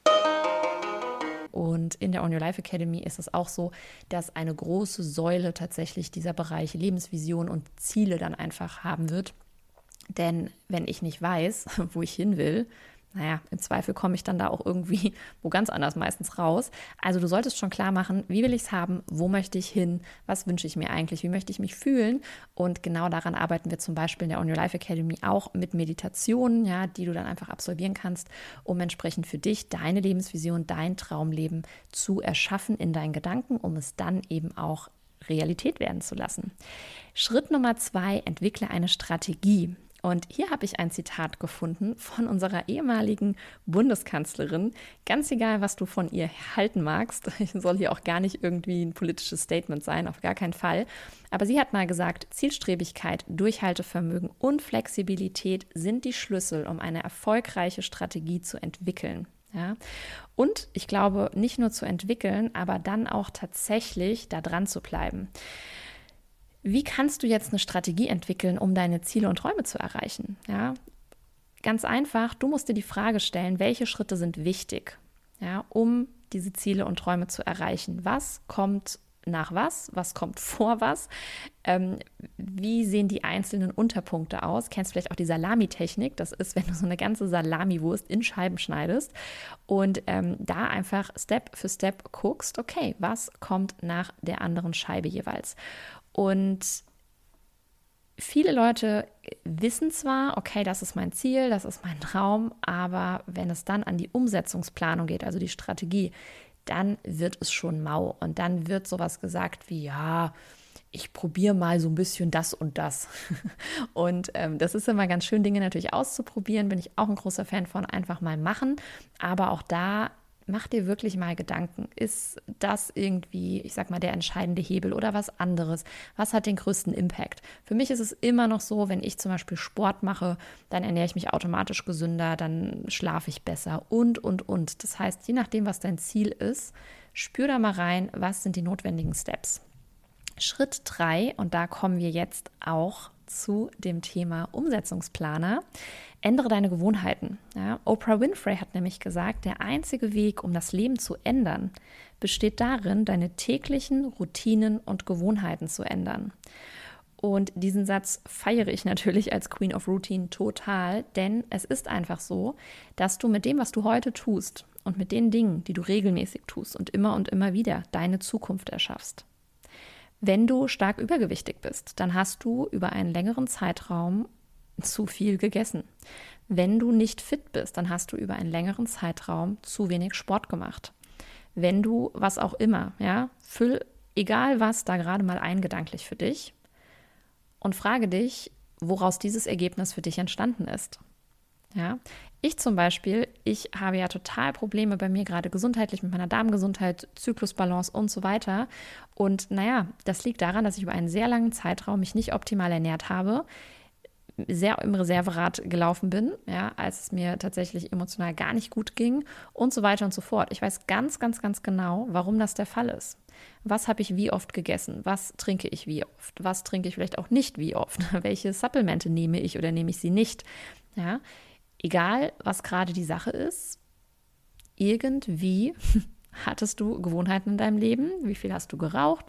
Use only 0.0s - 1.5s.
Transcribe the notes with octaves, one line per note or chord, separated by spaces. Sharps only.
G#3 D#5
D#4
F3
F3
G#3
B3
D#3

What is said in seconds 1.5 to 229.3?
Und in der On Your Life Academy ist es auch so, dass eine große Säule tatsächlich dieser Bereich Lebensvision und Ziele dann einfach haben wird. Denn wenn ich nicht weiß, wo ich hin will, naja, im Zweifel komme ich dann da auch irgendwie wo ganz anders meistens raus. Also du solltest schon klar machen, wie will ich es haben, wo möchte ich hin, was wünsche ich mir eigentlich, wie möchte ich mich fühlen. Und genau daran arbeiten wir zum Beispiel in der On Your Life Academy auch mit Meditationen, ja, die du dann einfach absolvieren kannst, um entsprechend für dich deine Lebensvision, dein Traumleben zu erschaffen in deinen Gedanken, um es dann eben auch Realität werden zu lassen. Schritt Nummer zwei, entwickle eine Strategie. Und hier habe ich ein Zitat gefunden von unserer ehemaligen Bundeskanzlerin. Ganz egal, was du von ihr halten magst, soll hier auch gar nicht irgendwie ein politisches Statement sein, auf gar keinen Fall. Aber sie hat mal gesagt, Zielstrebigkeit, Durchhaltevermögen und Flexibilität sind die Schlüssel, um eine erfolgreiche Strategie zu entwickeln. Ja? Und ich glaube, nicht nur zu entwickeln, aber dann auch tatsächlich da dran zu bleiben. Wie kannst du jetzt eine Strategie entwickeln, um deine Ziele und Träume zu erreichen? Ja, ganz einfach, du musst dir die Frage stellen, welche Schritte sind wichtig, ja, um diese Ziele und Träume zu erreichen. Was kommt nach was? Was kommt vor was? Ähm, wie sehen die einzelnen Unterpunkte aus? Kennst vielleicht auch die Salami-Technik? Das ist, wenn du so eine ganze Salamiwurst in Scheiben schneidest und ähm, da einfach Step für Step guckst, okay, was kommt nach der anderen Scheibe jeweils? Und viele Leute wissen zwar, okay, das ist mein Ziel, das ist mein Traum, aber wenn es dann an die Umsetzungsplanung geht, also die Strategie, dann wird es schon mau. Und dann wird sowas gesagt wie, ja, ich probiere mal so ein bisschen das und das. Und ähm, das ist immer ganz schön, Dinge natürlich auszuprobieren. Bin ich auch ein großer Fan von, einfach mal machen. Aber auch da mach dir wirklich mal Gedanken. Ist das irgendwie, ich sag mal, der entscheidende Hebel oder was anderes? Was hat den größten Impact? Für mich ist es immer noch so, wenn ich zum Beispiel Sport mache, dann ernähre ich mich automatisch gesünder, dann schlafe ich besser und, und, und. Das heißt, je nachdem, was dein Ziel ist, spür da mal rein, was sind die notwendigen Steps. Schritt drei und da kommen wir jetzt auch zu dem Thema Umsetzungsplaner. Ändere deine Gewohnheiten. Ja, Oprah Winfrey hat nämlich gesagt, der einzige Weg, um das Leben zu ändern, besteht darin, deine täglichen Routinen und Gewohnheiten zu ändern. Und diesen Satz feiere ich natürlich als Queen of Routine total, denn es ist einfach so, dass du mit dem, was du heute tust und mit den Dingen, die du regelmäßig tust und immer und immer wieder deine Zukunft erschaffst. Wenn du stark übergewichtig bist, dann hast du über einen längeren Zeitraum zu viel gegessen. Wenn du nicht fit bist, dann hast du über einen längeren Zeitraum zu wenig Sport gemacht. Wenn du was auch immer, ja, füll egal was da gerade mal eingedanklich für dich und frage dich, woraus dieses Ergebnis für dich entstanden ist. Ja, ich zum Beispiel, ich habe ja total Probleme bei mir gerade gesundheitlich mit meiner Darmgesundheit, Zyklusbalance und so weiter. Und naja, das liegt daran, dass ich über einen sehr langen Zeitraum mich nicht optimal ernährt habe, sehr im Reserverad gelaufen bin, ja, als es mir tatsächlich emotional gar nicht gut ging und so weiter und so fort. Ich weiß ganz, ganz, ganz genau, warum das der Fall ist. Was habe ich wie oft gegessen? Was trinke ich wie oft? Was trinke ich vielleicht auch nicht wie oft? Welche Supplemente nehme ich oder nehme ich sie nicht? Ja, egal was gerade die Sache ist, irgendwie hattest du Gewohnheiten in deinem Leben? Wie viel hast du geraucht?